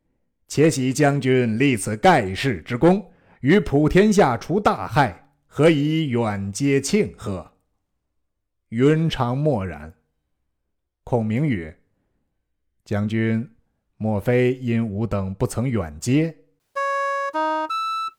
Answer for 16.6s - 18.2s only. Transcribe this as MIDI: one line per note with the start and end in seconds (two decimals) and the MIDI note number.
16.76 17.29 73
17.34 17.65 63
17.70 18.08 88